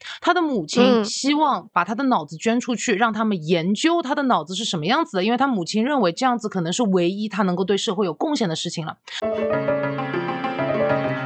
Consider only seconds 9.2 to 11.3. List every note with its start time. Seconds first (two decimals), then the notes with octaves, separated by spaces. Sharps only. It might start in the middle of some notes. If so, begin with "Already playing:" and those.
9.22 A3 E5
9.32 D#5
9.38 A3 D5
9.50 C#3 D#5
9.68 C#3 D5
9.83 C#3
9.98 C4
10.13 F3
10.28 C4
10.44 C4
10.58 C#3 E5
10.69 D#5
10.74 A3
10.80 D5
10.89 C#3 D#5
11.04 C3 D#5